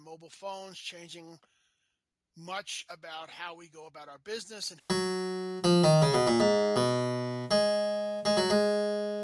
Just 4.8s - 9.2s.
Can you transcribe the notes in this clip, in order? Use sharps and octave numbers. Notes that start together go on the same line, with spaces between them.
F#3
F3
D#3
C#3
B2
A#2
G#2
B2
G#3
G#3
F#3
G#3